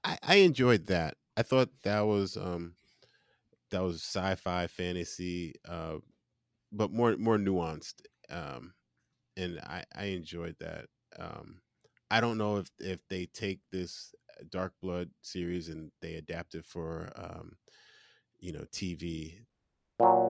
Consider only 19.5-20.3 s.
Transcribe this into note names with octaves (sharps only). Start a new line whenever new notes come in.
A#2 F#3